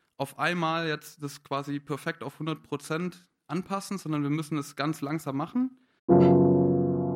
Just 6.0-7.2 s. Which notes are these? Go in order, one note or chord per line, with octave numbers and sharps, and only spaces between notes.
F#2 C#3 F3 B3 F4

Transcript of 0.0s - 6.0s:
auf einmal jetzt das quasi perfekt auf 100% anpassen, sondern wir müssen es ganz langsam machen.